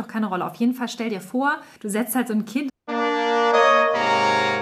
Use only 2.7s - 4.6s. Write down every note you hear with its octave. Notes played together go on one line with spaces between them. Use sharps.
A#3 D4
A#3 C#5 D#5
G#2 C3 A#3 C#5 A#5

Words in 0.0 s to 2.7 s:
auch keine Rolle. Auf jeden Fall stell dir vor, du setzt halt so ein Kind